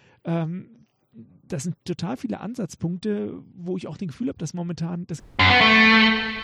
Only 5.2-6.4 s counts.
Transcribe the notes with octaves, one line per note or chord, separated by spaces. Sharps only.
F#2
B3
A3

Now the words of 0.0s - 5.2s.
Ähm, das sind total viele Ansatzpunkte, wo ich auch den Gefühl habe, dass momentan, das